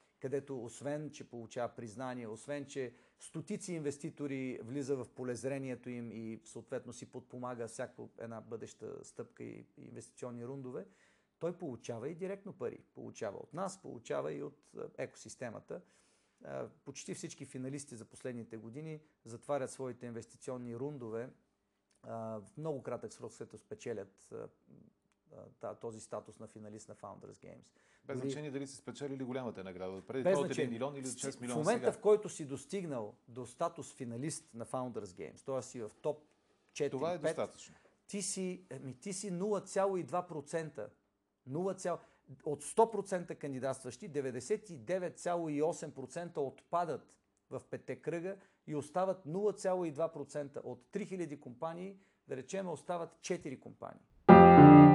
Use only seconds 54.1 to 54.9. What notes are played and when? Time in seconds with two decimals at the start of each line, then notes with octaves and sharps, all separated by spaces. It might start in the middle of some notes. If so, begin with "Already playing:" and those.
54.29 F2 G4
54.57 D3